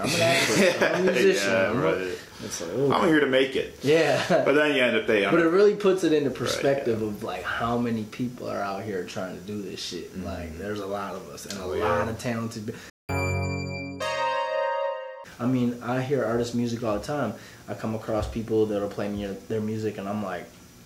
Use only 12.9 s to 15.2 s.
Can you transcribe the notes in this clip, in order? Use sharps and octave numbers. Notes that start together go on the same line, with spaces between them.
F#2 C#3 D7
C5 C#5 D#5 A#5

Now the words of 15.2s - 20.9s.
I mean, I hear artist music all the time. I come across people that'll play me their music, and I'm like,